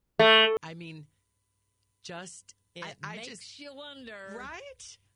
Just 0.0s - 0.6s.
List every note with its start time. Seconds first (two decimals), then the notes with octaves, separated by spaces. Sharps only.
0.19 A3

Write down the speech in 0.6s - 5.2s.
I mean, just It I, I makes just you wonder. right.